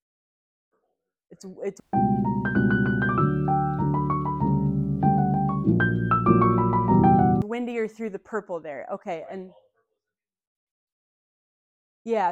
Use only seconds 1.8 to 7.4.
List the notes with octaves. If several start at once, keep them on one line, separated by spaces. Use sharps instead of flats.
C#2 B2 G3 G5
A#5
G6
C#2 B2 G3 F#6
F#6
F#6
G6
D6
D2 D3 F#3 E6
G5
D2 D3 F#3 A#5
B5
C#6
B5
D2 C#3 G3 A#5
D2 C#3 G3 G5
F#5
G5
C#6
A#1 A#2 F#3
G6
E6
A#1 A#2 F#3 D6
C#6
B5
B5
F#1 E2 B2 G3 A#5
G5
F#5